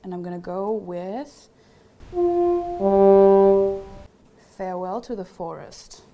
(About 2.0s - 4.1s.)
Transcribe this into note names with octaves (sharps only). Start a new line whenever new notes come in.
F4
G3